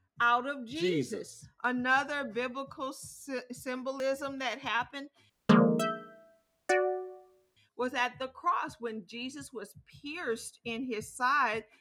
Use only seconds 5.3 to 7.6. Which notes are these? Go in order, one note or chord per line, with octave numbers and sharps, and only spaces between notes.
D3 D#3 F3 G#3 A#3
E5 G6
F#4 D5